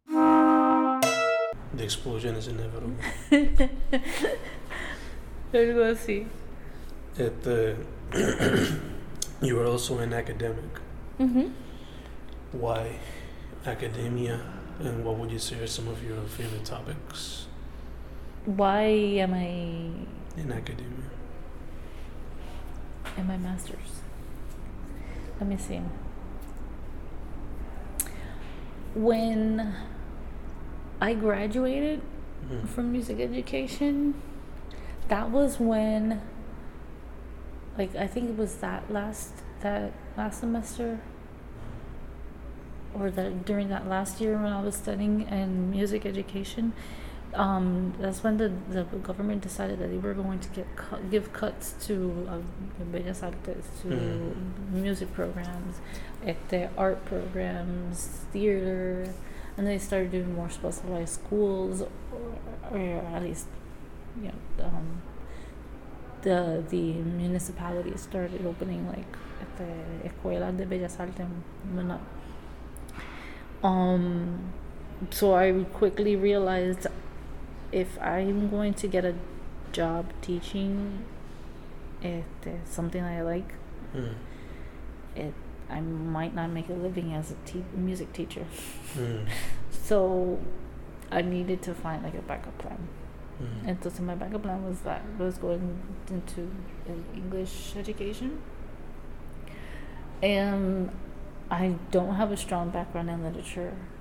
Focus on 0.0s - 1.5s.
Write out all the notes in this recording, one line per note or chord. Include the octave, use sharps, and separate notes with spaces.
C4 D#4
A#4 E5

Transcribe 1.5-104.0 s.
The explosion is inevitable. Algo así. Este, you are also an academic. Mm-hmm. Why academia? And what would you say are some of your favorite topics Why am I in academia? in my master's? Let me see. When I graduated Mm. from music education, that was when, like, I think it was that last that last semester, or that during that last year when I was studying in music education. Um, that's when the, the government decided that they were going to get cut, give cuts to uh, Bellas Artes, to Mm. music programs, este, art programs, theater, and they started doing more specialized schools, or, or at least, you know, um, the the municipalities started opening like este, escuelas de bellas artes whatnot. Um, so I quickly realized if I'm going to get a job teaching, este, something I like, Mm. it I might not make a living as a te- music teacher. Mm. So I needed to find like a backup plan. Mm. And so my backup plan was that I was going into English education. And I don't have a strong background in literature,